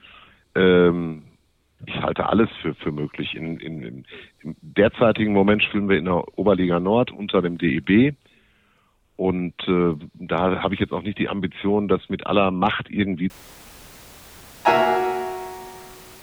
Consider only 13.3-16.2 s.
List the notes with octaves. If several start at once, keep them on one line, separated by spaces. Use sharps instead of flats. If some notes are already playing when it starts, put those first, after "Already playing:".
A#3 F#4 E5 G#5 A#5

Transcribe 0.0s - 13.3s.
Ähm, ich halte alles für, für möglich. In, in, in, Im derzeitigen Moment spielen wir in der Oberliga Nord unter dem DEB. Und äh, da habe ich jetzt auch nicht die Ambition, das mit aller Macht irgendwie